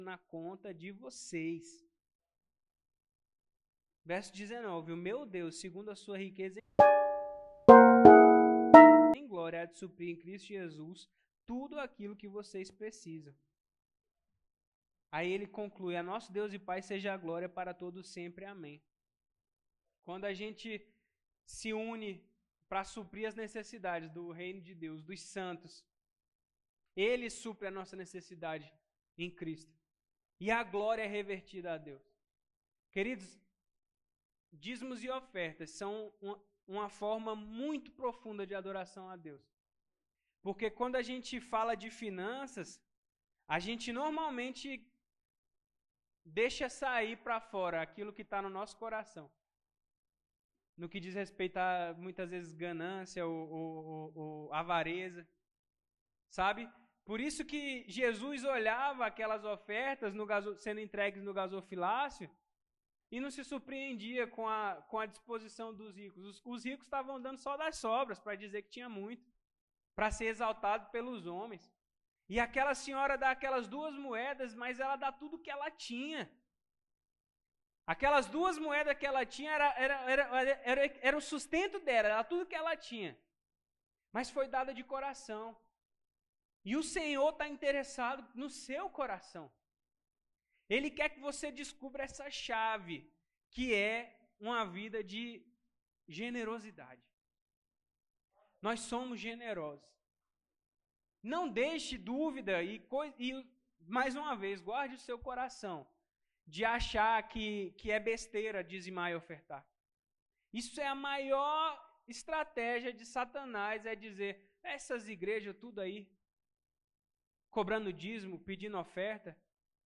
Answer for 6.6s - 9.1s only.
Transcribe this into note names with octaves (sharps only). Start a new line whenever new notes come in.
D5 G#5
A#3 A#4 C5 F#5
E4 G#4 F#5
D#4 E5 A#5